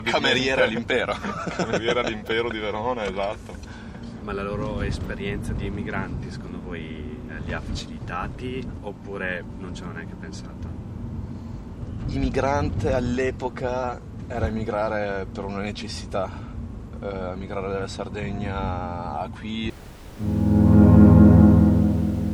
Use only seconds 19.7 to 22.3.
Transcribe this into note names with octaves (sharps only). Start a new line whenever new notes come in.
E2 G#2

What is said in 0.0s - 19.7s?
cameriere all'impero. cameriere all'impero di Verona, esatto. Ma la loro esperienza di immigranti, secondo voi, eh, li ha facilitati oppure non ci hanno neanche pensato? Immigrante all'epoca era emigrare per una necessità. Eh, emigrare dalla Sardegna a qui